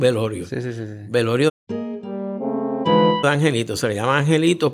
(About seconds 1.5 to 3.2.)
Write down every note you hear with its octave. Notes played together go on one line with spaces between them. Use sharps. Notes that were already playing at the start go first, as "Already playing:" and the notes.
A#3 G#4 D#5
G3 A#3
C#3 A3 C4
D3 E3 F3 G#3 D#4 B4 B5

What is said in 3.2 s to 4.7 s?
de angelito. Se le llama angelito